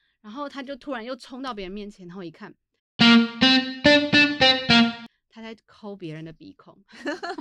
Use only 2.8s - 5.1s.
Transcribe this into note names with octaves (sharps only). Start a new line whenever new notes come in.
A#3
C4
D4
D4
C4
A#3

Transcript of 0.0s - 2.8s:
然后他就突然又冲到别人面前，然后一看，